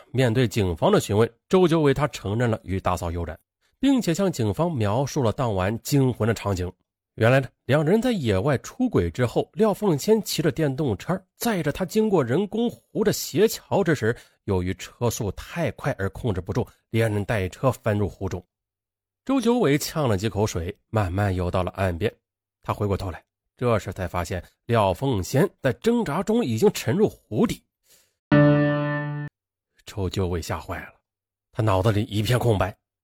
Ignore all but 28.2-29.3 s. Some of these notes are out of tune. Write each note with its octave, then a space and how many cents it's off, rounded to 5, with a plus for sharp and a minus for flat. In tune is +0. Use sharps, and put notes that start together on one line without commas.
D3 -5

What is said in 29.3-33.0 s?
周九伟吓坏了，他脑子里一片空白，